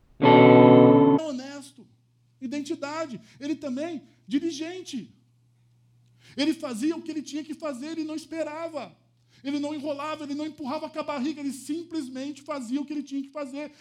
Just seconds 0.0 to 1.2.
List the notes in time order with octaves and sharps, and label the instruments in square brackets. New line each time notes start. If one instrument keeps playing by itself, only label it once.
[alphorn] B2 [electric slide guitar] D3 C#4 A4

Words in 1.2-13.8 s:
honesto. Identidade. Ele também, dirigente. Ele fazia o que ele tinha que fazer e não esperava. Ele não enrolava, ele não empurrava com a barriga, ele simplesmente fazia o que ele tinha que fazer.